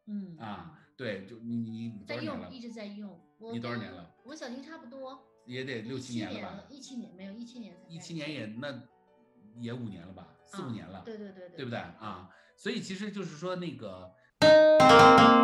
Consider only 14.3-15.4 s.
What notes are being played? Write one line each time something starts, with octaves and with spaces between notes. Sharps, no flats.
D#4
C4
A#3
C4
A#3